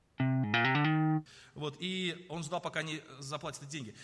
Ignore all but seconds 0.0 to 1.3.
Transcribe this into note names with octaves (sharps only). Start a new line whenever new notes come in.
C3
G#2
A#2
C3
D3
D#3